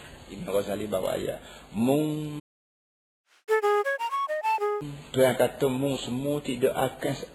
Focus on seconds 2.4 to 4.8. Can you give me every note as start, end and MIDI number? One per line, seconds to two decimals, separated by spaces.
3.49 3.59 69
3.62 3.81 68
3.85 3.96 73
3.99 4.09 82
4.11 4.25 85
4.28 4.41 75
4.43 4.59 81
4.60 4.76 68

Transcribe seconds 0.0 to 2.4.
Ibn Ghazali bawa ayat. Mung